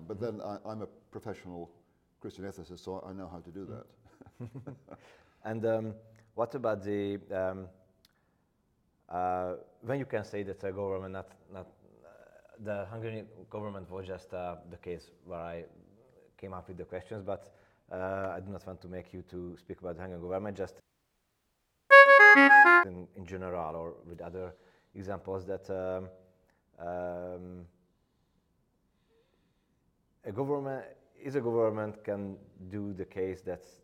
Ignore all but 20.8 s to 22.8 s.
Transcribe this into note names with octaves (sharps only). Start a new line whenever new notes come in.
C#5
C#5
G#4
C#4
G#5
F4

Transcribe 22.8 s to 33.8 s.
in, in general or with other examples that um, um, a government is a government can do the case that